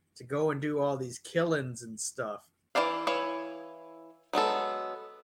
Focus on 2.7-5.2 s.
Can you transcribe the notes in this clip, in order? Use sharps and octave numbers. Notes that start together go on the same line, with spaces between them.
E3 D#4 E4 D5 F5
E3 E4 C#5 F5
F#3 G#3 B3 A4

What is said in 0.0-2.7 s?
to go and do all these killings and stuff.